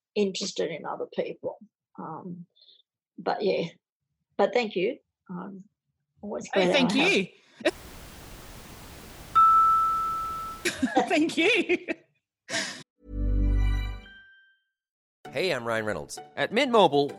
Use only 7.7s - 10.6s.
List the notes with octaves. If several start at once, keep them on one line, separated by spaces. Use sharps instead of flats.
E6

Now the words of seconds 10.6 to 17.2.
thank you. Hey, I'm Ryan Reynolds. At Mint Mobile,